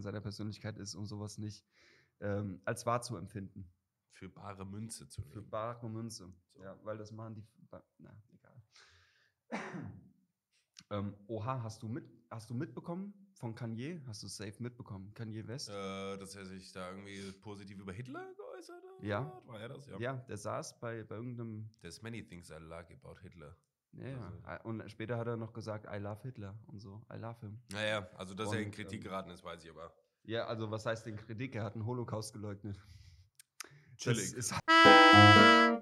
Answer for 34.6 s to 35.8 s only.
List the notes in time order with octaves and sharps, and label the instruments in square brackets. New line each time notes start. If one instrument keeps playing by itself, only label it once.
[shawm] E4
[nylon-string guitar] D#4 B4 G5
G#2
A#3 D5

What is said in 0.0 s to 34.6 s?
seiner Persönlichkeit ist und sowas nicht ähm, als wahr zu empfinden. Für bare Münze zu Für nehmen. bare Münze. So. Ja, weil das machen die. Na, egal. Ähm, oha, hast du, mit, hast du mitbekommen von Kanye? Hast du safe mitbekommen? Kanye West? Äh, dass er sich da irgendwie positiv über Hitler geäußert hat? Ja. War er das? Ja. ja. der saß bei, bei irgendeinem. There's many things I like about Hitler. Ja, ja. Also- Und später hat er noch gesagt, I love Hitler und so. I love him. Naja, also dass er in Und, Kritik ähm, geraten ist, weiß ich aber. Ja, also was heißt denn Kritik? Er hat einen Holocaust geleugnet. Chillig. Das ist